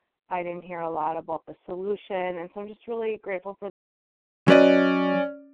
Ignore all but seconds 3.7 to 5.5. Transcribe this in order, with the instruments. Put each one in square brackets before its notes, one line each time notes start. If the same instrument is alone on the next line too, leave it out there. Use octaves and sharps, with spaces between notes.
[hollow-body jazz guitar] F#3 B4 D#5 [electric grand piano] C#4 D5